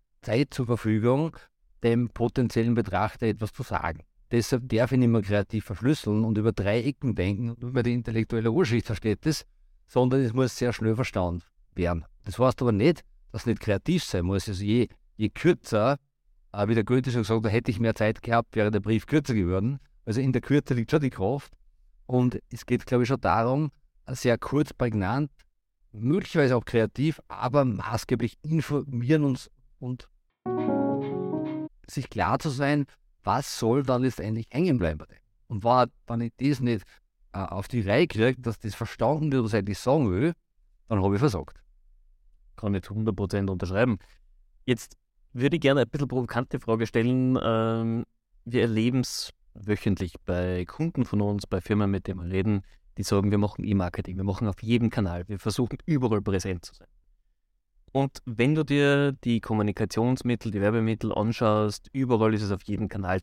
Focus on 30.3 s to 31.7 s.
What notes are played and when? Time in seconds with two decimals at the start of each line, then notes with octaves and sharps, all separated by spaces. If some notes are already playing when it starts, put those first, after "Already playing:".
30.45 A#2 F#4
30.57 D#4
30.67 G#3 C#4
30.79 D#4
30.89 C#3 G#4
31.11 F#3 F#4
31.33 C#3 D#4